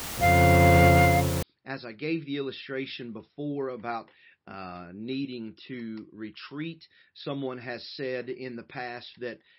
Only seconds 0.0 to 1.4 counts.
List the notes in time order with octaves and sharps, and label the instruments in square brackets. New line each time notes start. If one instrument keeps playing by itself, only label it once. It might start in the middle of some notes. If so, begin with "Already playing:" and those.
[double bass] F2 C#3 [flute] F5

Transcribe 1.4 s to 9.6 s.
as I gave the illustration before about uh, needing to retreat. Someone has said in the past that